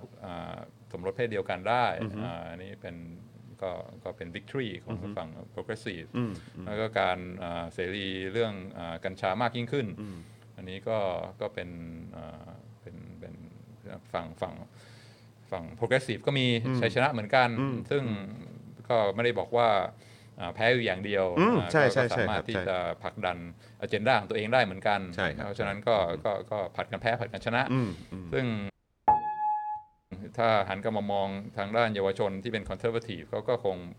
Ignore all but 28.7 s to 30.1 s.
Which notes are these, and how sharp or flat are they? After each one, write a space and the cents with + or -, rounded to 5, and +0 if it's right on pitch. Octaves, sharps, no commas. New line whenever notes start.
G#5 +30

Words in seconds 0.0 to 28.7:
อ่าสมรสเพศเดียวกันได้อ่าอันนี้เป็นก็ ก็เป็น victory ของฝั่ง progressive แล้วก็การอ่าเสรีเรื่องอากัญชามากยิ่งขึ้นอันนี้ก็ก็เป็นอ่าเป็นเป็นฝั่งฝั่ง ฝั่ง progressive ก็มี ชัยชนะเหมือนกันซึ่งก็ไม่ได้บอกว่าอ่าแพ้อยู่อย่างเดียวอืมอ่าใช่ก็ใช่ก็ใช่สามารครัถบที่ใช่จะผลักดันอเจนดาของตัวเองได้เหมือนกันใช่ครับเพราะฉะนั้นก็ก็ก็ผัดกันแพ้ผัดกันชนะอืมอืมซึ่ง